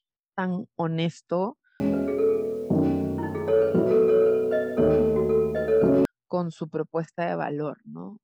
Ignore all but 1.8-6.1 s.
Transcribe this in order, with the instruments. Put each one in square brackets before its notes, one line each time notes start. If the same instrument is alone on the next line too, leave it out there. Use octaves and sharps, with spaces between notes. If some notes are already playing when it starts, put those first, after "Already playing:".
Already playing: [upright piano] E2 B2 G#3 C#4
[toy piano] B4
G#4
A4
[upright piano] F#2 D#3 A3
[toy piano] E4
D#4
G#4
A4 C#5
B4
[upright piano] B2 F#3 B3 E4 [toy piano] B4
[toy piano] A4
A4 C#5
A4
B4
B4 D#5
[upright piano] D#2 D#3 A3 [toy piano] A4 C#5
[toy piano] A4
F#4
A4
B4 D#5
A4 C#5
[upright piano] C#3 F#3 A3 C#4 [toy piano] B4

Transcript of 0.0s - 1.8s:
tan honesto